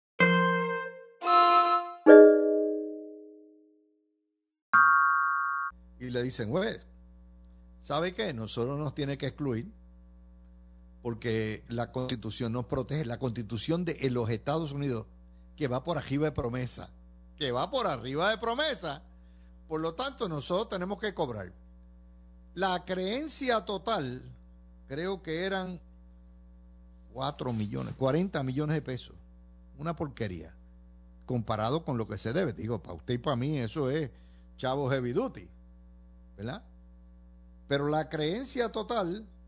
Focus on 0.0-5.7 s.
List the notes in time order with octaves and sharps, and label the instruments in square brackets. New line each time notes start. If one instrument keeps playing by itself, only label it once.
[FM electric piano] F3 [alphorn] A#4 [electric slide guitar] C5
[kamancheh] F4 E6
[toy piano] D#4 G#4 B4 D5 D#5
[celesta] C#6 D#6 F6 G6